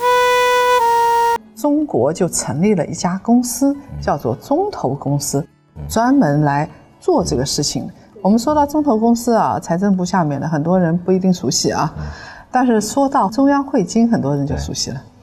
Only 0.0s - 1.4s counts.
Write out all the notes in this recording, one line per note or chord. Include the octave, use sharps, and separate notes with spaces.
B4
A#4